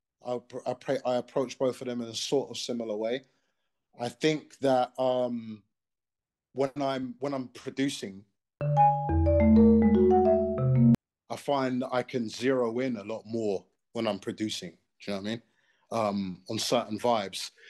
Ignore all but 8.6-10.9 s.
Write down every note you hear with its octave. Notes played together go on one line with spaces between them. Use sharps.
D3
G#5
E2
D5
A3
A#4
G#3
F#4
F#5
E5
C3
A#3